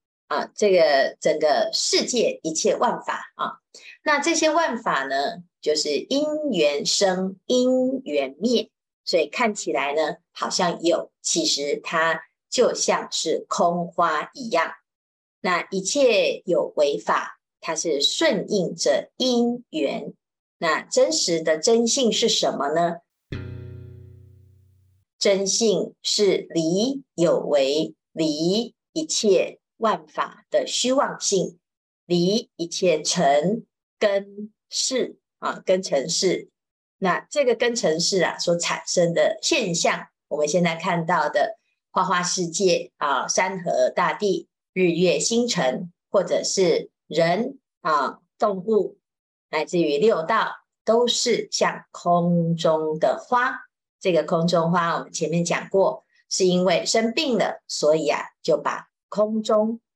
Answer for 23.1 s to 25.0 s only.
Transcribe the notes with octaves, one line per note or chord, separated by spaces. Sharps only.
F#2 B2